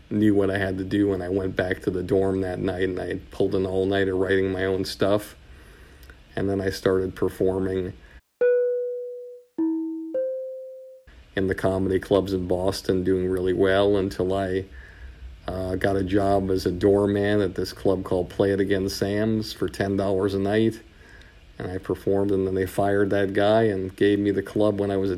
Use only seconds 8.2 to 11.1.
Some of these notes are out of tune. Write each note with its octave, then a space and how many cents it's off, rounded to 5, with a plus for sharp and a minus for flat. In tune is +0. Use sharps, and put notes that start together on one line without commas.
B4 -10
E4 -35
C5 -5